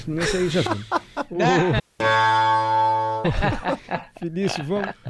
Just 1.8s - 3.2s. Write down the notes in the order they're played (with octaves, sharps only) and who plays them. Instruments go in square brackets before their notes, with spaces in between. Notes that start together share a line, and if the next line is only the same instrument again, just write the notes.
[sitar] A2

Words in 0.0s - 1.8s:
Fluminense, aí já vi.